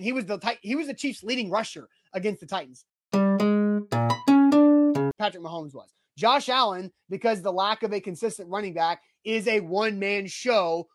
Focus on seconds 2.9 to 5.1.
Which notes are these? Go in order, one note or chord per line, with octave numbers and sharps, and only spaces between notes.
G3
G#3
A#2
B5
C#4
D4
C#3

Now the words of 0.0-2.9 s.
and he was the he was the Chiefs' leading rusher against the Titans.